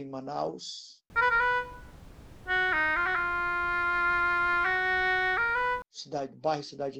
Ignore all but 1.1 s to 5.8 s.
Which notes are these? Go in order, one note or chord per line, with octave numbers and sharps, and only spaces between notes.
A#4
B4
A#4
B4
F#4
D#4
F4
F#4
F4
F#4
A#4
B4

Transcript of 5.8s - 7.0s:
cidade, bairro Cidade